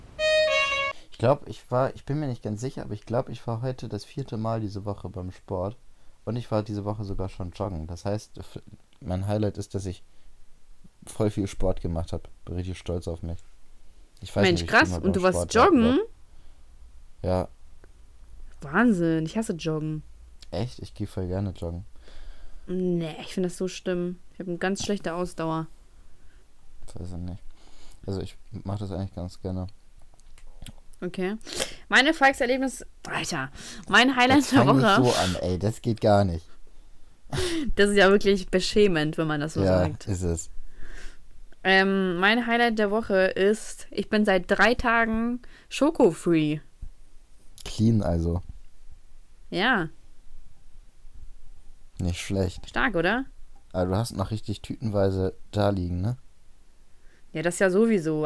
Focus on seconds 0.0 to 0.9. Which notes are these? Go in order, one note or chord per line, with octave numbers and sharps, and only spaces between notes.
D#5
C#5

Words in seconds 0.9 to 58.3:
Ich glaube, ich war, ich bin mir nicht ganz sicher, aber ich glaube, ich war heute das vierte Mal diese Woche beim Sport. Und ich war diese Woche sogar schon joggen. Das heißt, mein Highlight ist, dass ich voll viel Sport gemacht habe. Bin richtig stolz auf mich. Ich Mensch, ich krass. Und du warst Sport joggen? aber- Ja, Wahnsinn, ich hasse Joggen. echt? Ich gehe voll gerne joggen. Nee, ich finde das so schlimm. Ich habe eine ganz schlechte Ausdauer. Weiß ich nicht. Also ich mache das eigentlich ganz gerne. Okay. Mein Erfolgserlebnis, Alter, mein Highlight der Woche. so an, ey, das geht gar nicht. Das ist ja wirklich beschämend, wenn man das so ja, sagt. ist es. Ähm, mein Highlight der Woche ist, ich bin seit drei Tagen Schoko-free. Clean also. Ja, Nicht schlecht. stark, oder? Aber du hast noch richtig tütenweise da liegen, ne? Ja, das ja sowieso.